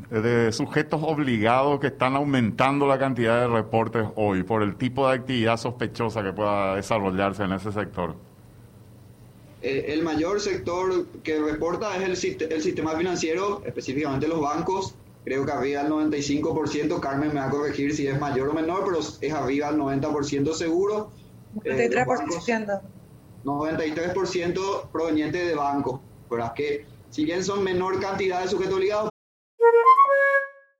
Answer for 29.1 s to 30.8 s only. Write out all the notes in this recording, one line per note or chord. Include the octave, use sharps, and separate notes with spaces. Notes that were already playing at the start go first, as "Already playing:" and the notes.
A#4
A#4
C6
C#6
C#5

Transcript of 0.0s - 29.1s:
de sujetos obligados que están aumentando la cantidad de reportes hoy por el tipo de actividad sospechosa que pueda desarrollarse en ese sector? Eh, el mayor sector que reporta es el, el sistema financiero, específicamente los bancos, creo que arriba del 95%, Carmen me va a corregir si es mayor o menor, pero es arriba del 90% seguro. 93%. 93% eh, proveniente de bancos, pero que si bien son menor cantidad de sujetos obligados,